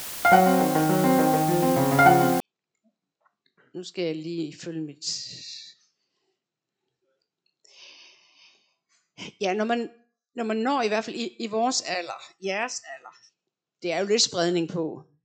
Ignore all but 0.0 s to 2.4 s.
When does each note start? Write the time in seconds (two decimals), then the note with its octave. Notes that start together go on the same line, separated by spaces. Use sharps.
0.25 F5
0.32 F#3 F#5
0.46 C4
0.60 D#3
0.75 D#3
0.89 F#3
1.04 C4
1.19 D#3
1.33 D#3
1.48 F3
1.62 C4
1.76 C#3
1.91 C#3
1.99 F5
2.06 F3 F#5
2.20 C4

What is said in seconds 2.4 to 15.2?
nu skal jeg lige følge mit Ja, når man, når man når i hvert fald i, i vores alder, jeres alder, det er jo lidt spredning på.